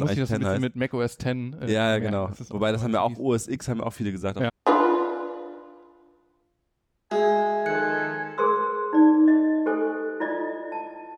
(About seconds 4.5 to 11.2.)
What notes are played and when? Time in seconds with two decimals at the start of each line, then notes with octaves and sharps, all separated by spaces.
4.67 D4 F4 B4
7.11 G#3 F#4 E5 G#5
7.66 D#3 F3 A4 F#6 C#7
8.38 G#4 A#4 C5 C6 E6
8.93 D#4 D5
9.28 D#5
9.66 G4 A4 C5 G#5
10.20 E4 F4 D5 D#5
10.72 A5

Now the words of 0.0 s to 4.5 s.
muss sich das ein bisschen 10 mit macOS 10. heißt. Ja, ja, genau. ist Wobei das haben ja auch. OS X, haben ja auch viele gesagt, ob Ja.